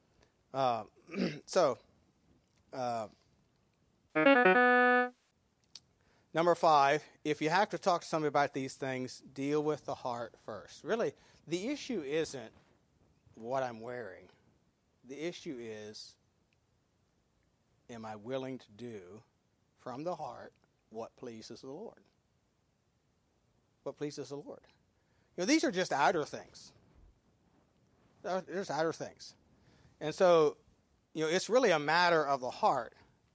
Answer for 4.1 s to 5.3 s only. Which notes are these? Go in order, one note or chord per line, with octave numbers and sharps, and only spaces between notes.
D#3
C#4
B3
F#3
B3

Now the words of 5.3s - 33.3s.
number five, if you have to talk to somebody about these things, deal with the heart first. Really, the issue isn't what I'm wearing, the issue is am I willing to do from the heart what pleases the Lord? What pleases the Lord? You know, these are just outer things. They're just outer things. And so, you know, it's really a matter of the heart.